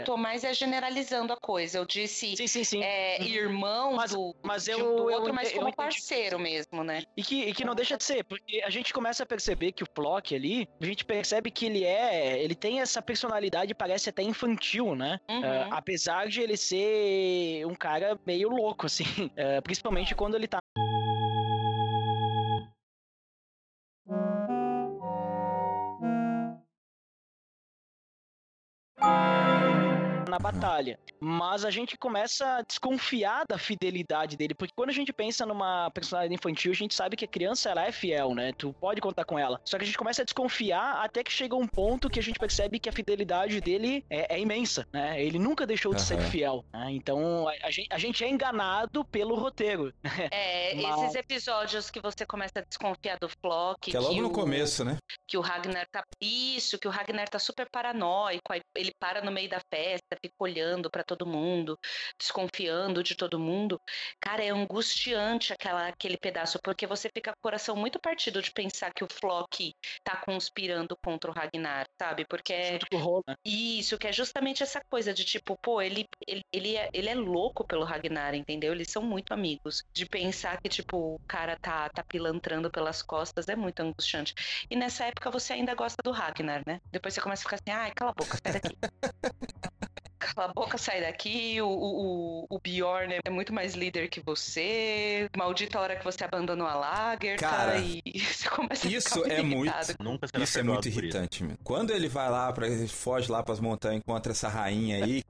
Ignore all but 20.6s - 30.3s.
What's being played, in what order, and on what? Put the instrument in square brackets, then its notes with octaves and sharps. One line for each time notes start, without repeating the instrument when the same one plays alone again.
[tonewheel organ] A2 G#5
[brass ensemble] F#3 [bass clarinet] G#3
[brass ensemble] D2 G4 [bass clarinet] B3
[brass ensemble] G2 F#5 A#5 [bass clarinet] F3
[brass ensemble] E3 [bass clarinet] A#3
[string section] D#3 F#3 C4 [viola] E4 F5 [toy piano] G#5 D#6